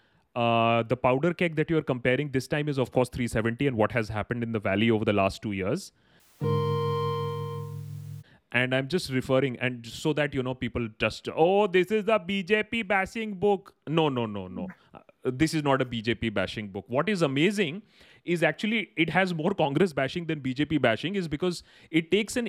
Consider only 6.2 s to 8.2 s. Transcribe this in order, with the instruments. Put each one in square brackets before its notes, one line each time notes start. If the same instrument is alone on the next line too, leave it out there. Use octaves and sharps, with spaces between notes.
[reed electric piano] G#2 D3 [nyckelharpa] A#4 C6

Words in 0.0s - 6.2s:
uh, the powder keg that you are comparing this time is, of course, 370 and what has happened in the valley over the last two years.